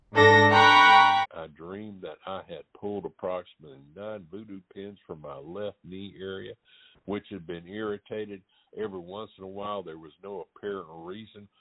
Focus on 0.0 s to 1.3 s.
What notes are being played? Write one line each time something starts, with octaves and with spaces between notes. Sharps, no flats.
G#2 D4 A4 A#6
G5 A#5 B5 C#6 F#6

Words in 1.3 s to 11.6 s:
I dreamed that I had pulled approximately nine voodoo pins from my left knee area, which had been irritated. Every once in a while, there was no apparent reason.